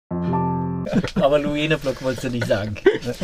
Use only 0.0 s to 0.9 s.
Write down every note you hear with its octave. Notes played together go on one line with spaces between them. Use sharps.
F2
C3
A5 D6